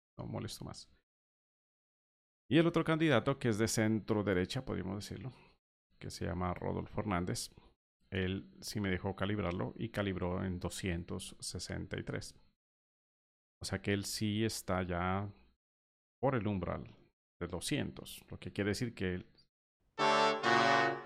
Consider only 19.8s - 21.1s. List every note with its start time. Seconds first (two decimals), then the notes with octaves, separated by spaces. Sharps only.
19.98 D3 A3 D4 G4 A4 C#5
20.43 A#2 C#3 F#4